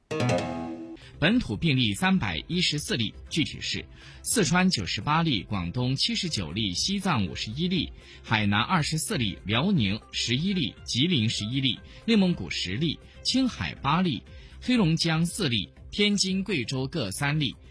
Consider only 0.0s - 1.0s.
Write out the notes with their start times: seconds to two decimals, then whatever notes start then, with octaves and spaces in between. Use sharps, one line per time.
0.11 D#3
0.20 B2
0.29 F2
0.38 E2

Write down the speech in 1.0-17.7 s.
本土病例三百一十四例，具体是：四川九十八例，广东七十九例，西藏五十一例，海南二十四例，辽宁十一例，吉林十一例，内蒙古十例，青海八例，黑龙江江四例，天津、贵州各三例，